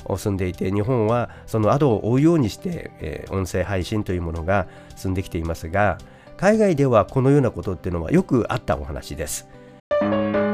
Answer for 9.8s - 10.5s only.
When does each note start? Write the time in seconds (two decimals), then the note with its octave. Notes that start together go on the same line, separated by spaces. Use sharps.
9.91 D5
10.01 G#2
10.12 C#5
10.34 G#3 D5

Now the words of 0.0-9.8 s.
進んでいて、日本はその後を追うようにして、えー、音声配信というものが進んできていますが、海外ではこのようなことっていうのはよくあったお話です。